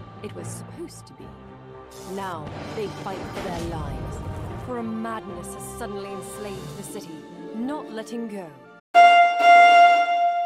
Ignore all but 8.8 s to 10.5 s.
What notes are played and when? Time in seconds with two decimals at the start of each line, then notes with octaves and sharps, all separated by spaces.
8.95 F5
9.41 F5